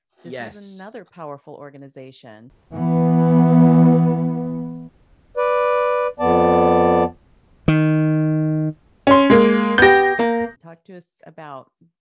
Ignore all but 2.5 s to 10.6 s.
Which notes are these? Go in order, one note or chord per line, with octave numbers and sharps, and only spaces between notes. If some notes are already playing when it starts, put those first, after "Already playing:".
E3 B3
B4 D5
F2 B3 D5 A5
D#3
C#4 C6
G#3 A#3
B3 G4 G6 A#6
A#3